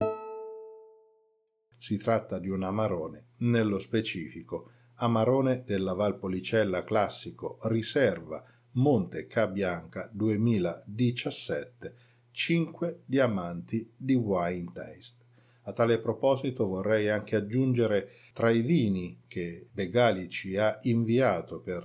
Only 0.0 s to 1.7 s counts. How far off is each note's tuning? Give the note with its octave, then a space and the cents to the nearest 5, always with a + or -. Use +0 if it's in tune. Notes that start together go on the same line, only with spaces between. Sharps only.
A4 +0 E5 -25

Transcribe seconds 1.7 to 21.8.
si tratta di un amarone, nello specifico amarone della Valpolicella classico riserva Monte Cabianca 2017 5 diamanti di Wine Taste. A tale proposito vorrei anche aggiungere tra i vini che Begali ci ha inviato per